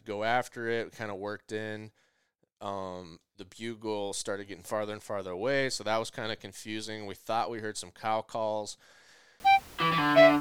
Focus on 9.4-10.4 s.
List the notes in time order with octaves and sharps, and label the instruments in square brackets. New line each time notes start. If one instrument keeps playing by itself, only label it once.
[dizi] G5
[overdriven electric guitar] E3
E3
D3
[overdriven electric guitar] D3 [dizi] E5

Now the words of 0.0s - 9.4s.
to go after it. Kind of worked in. Um, the bugle started getting farther and farther away, so that was kind of confusing. We thought we heard some cow calls,